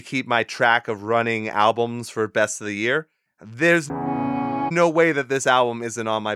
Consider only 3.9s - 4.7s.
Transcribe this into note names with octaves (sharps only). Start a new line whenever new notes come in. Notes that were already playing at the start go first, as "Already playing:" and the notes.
Already playing: E2 C#3 E3
C#4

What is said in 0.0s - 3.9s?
keep my track of running albums for best of the year. There's